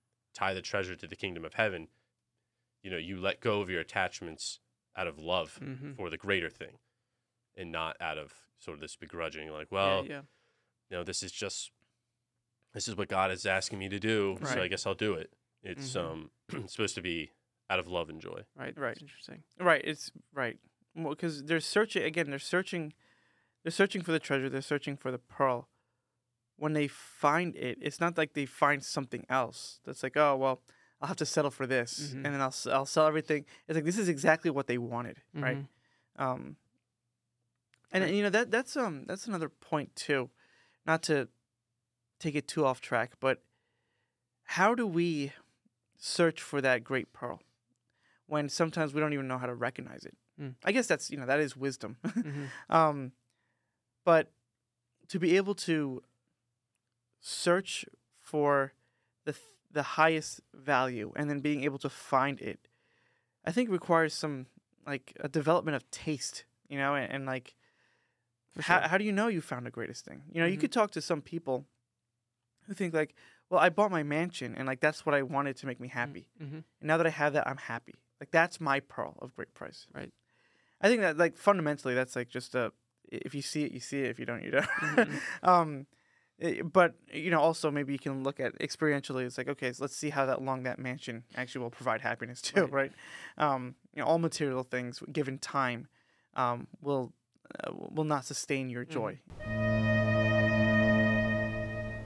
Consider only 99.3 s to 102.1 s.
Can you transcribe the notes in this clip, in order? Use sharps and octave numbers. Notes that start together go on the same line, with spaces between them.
A2 D#5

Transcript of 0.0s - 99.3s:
tie the treasure to the kingdom of heaven, you know, you let go of your attachments out of love Mm-hmm. for the greater thing and not out of sort of this begrudging like, well, yeah, yeah. you know, this is just this is what God is asking me to do, so I guess I'll do it. It's Mhm. um it's supposed to be out of love and joy. Right. Right. That's interesting. Right. It's right because they're searching again. They're searching. They're searching for the treasure. They're searching for the pearl. When they find it, it's not like they find something else. That's like, oh well, I'll have to settle for this, Mhm. and then I'll I'll sell everything. It's like this is exactly what they wanted, right? Mhm. Um, and you know that that's um that's another point too, not to take it too off track, but how do we search for that great pearl when sometimes we don't even know how to recognize it? Mm. I guess that's you know that is wisdom. Mhm. um, but to be able to search for the th- the highest value and then being able to find it, I think requires some like a development of taste, you know, and, and like For how how do you know you found the greatest thing? You know, you Mhm. could talk to some people who think like, well, I bought my mansion and like that's what I wanted to make me happy. Mhm. And now that I have that, I'm happy. Like that's my pearl of great price. Right. I think that like fundamentally that's like just a if you see it, you see it. If you don't, you don't. Mhm. um, Eh, but you know, also maybe you can look at experientially. It's like, okay, so let's see how that long that mansion actually will provide happiness too, right? Right. Um, you know, all material things given time um, will uh, will not sustain your joy.